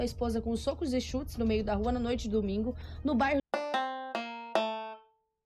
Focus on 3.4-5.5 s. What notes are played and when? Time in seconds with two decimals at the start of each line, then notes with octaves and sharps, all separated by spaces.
3.54 D4
3.74 C4
4.15 A#3
4.55 A3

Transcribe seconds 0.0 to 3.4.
esposa com socos e chutes no meio da rua na noite de domingo, no bairro